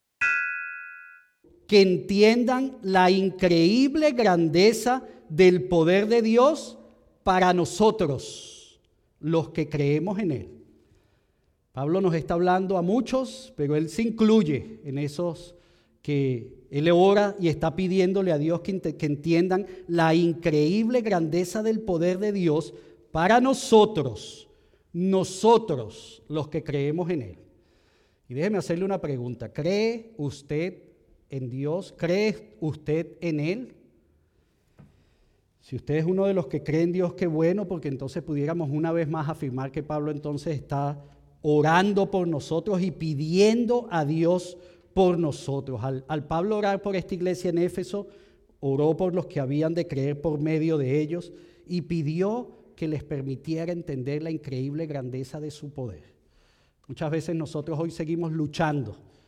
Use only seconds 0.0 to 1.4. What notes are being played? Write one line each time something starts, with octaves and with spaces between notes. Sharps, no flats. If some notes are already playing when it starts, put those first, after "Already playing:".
F6 F#6 G#6 B6 D#7 E7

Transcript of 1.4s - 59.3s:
que entiendan la increíble grandeza del poder de Dios para nosotros, los que creemos en Él. Pablo nos está hablando a muchos, pero Él se incluye en esos que Él ora y está pidiéndole a Dios que, entiendan la increíble grandeza del poder de Dios para nosotros, nosotros los que creemos en Él. Y déjeme hacerle una pregunta. ¿Cree usted en Dios? ¿Cree usted en Él? Si usted es uno de los que cree en Dios, qué bueno, porque entonces pudiéramos una vez más afirmar que Pablo entonces está orando por nosotros y pidiendo a Dios por nosotros. Al, Pablo orar por esta iglesia en Éfeso, oró por los que habían de creer por medio de ellos y pidió que les permitiera entender la increíble grandeza de su poder. Muchas veces nosotros hoy seguimos luchando